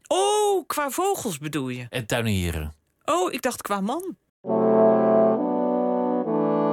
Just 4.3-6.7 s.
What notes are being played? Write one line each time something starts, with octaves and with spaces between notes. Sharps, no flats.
C3 F#3 A3 E4
F#3 B3 D4
E3 A3 D4